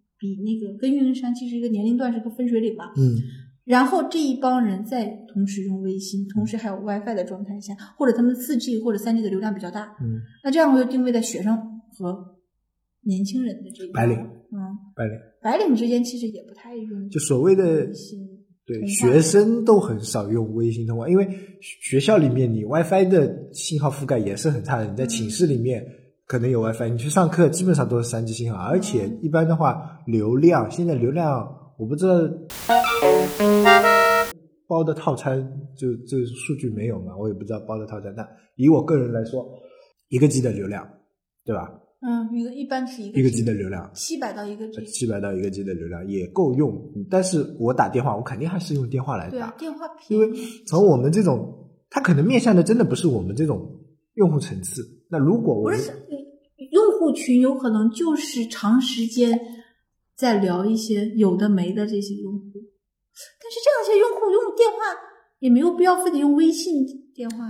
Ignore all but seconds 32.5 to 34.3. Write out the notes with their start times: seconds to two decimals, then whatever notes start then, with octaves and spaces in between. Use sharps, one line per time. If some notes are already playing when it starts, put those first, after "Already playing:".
32.69 A#3 F#5 A#5
32.84 A#4 D6 E6
33.02 D3 F#3
33.40 G#3
33.65 G4 F5 A#5
33.83 A#4 E5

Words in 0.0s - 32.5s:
比那个跟运营商其实一个年龄段是个分水岭嘛。嗯 然后这一帮人在同时用微信，同时还有 WiFi 的状态下，或者他们四 G 或者三 G 的流量比较大，嗯，那这样我就定位在学生 和年轻人的这一白领嗯，白领白领之间其实也不太用就所谓的对学生都很少用微信通话，因为 学校里面你 WiFi 的信号覆盖也是很差的。你在寝室里面 可能有 WiFi，你去上课基本上都是三 G 信号，而且一般的话流量现在流量我不知道